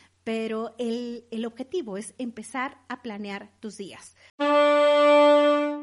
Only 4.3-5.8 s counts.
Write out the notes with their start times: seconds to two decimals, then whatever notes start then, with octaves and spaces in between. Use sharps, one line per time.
4.40 D4